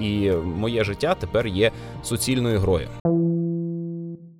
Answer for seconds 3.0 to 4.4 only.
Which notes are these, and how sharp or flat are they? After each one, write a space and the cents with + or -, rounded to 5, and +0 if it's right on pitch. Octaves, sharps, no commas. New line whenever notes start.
E3 +40